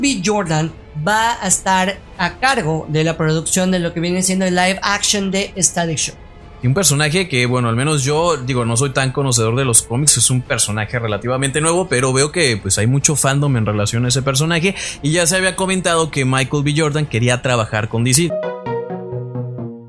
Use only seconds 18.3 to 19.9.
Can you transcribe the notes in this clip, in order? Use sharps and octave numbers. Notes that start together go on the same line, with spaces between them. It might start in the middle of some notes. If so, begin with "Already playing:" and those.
Already playing: F#3 D#5
F#3 B4
B2 A#4
F#3
B2
B2
A#2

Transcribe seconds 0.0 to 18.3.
B. Jordan va a estar a cargo de la producción de lo que viene siendo el live action de Static Show. Y un personaje que, bueno, al menos yo, digo, no soy tan conocedor de los cómics, es un personaje relativamente nuevo, pero veo que pues hay mucho fandom en relación a ese personaje. Y ya se había comentado que Michael B. Jordan quería trabajar con DC.